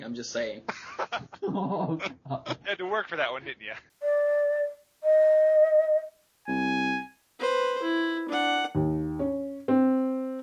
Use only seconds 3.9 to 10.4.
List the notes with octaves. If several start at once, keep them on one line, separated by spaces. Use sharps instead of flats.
D5
D#5
C2 G#5
B4 C5
E4
D4 F#5
D#2
C#4
C4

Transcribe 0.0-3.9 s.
I'm just saying. oh, you had to work for that one, didn't you?